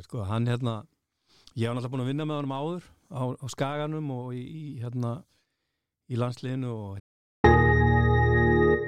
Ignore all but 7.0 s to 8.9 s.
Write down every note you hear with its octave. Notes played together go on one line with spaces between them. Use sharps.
D#2 A#2 G#4 A#6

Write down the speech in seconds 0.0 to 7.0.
sko, hann hérna ég hef náttúrulega búin að vinna með honum áður á, á skaganum og í, í hérna í landsliðinu og